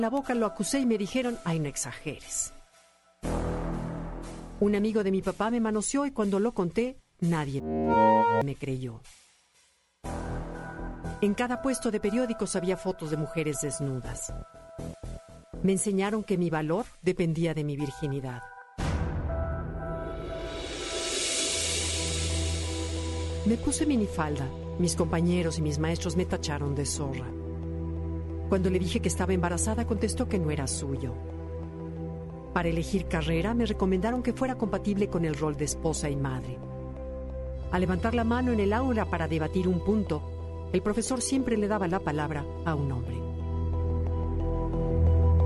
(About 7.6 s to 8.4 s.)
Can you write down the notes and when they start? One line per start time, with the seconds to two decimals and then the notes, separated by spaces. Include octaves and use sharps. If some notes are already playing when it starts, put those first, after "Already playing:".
Already playing: D#2
7.86 A2 A#4
8.25 A2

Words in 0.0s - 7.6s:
la boca, lo acusé y me dijeron, ay, no exageres. Un amigo de mi papá me manoseó y cuando lo conté, nadie